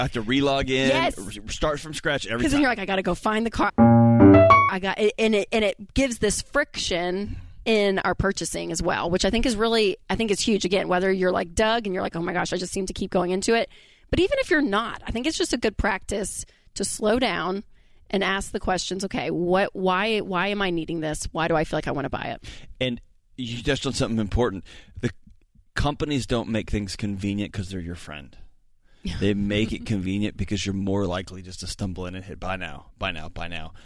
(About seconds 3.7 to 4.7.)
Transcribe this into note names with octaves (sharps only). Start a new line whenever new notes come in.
A#2
G2
E5
C#6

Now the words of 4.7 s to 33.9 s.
I got, and it and it gives this friction in our purchasing as well, which I think is really, I think is huge. Again, whether you're like Doug and you're like, oh my gosh, I just seem to keep going into it, but even if you're not, I think it's just a good practice to slow down and ask the questions. Okay, what, why, why am I needing this? Why do I feel like I want to buy it? And you touched on something important. The companies don't make things convenient because they're your friend. They make it convenient because you're more likely just to stumble in and hit buy now, buy now, buy now.